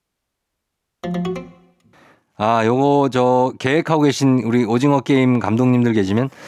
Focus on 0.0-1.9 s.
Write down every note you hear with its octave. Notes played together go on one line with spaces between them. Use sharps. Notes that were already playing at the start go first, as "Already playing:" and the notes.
F3
F3
F#4
C4